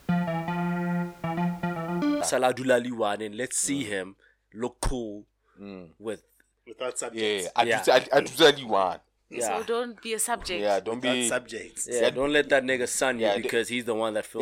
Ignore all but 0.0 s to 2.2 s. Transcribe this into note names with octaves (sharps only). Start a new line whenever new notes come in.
F3
E3
F3
E3
F3
F3
E3
F3
D4